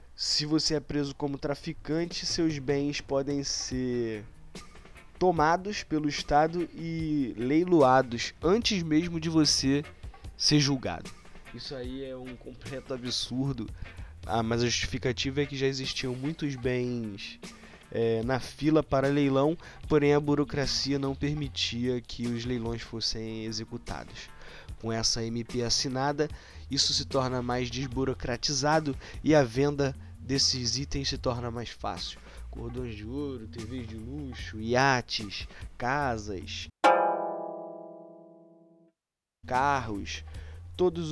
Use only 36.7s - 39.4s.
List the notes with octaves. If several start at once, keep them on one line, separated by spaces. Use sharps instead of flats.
E3 F3 G3 G#3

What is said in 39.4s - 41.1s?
carros, todos